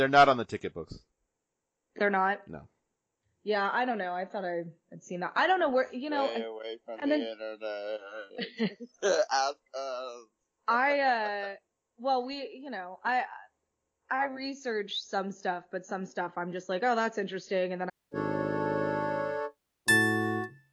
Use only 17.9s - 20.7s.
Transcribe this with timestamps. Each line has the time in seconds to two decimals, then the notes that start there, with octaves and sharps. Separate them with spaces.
18.14 G#1 D4 A4 C#5
19.88 A2 F#4 A5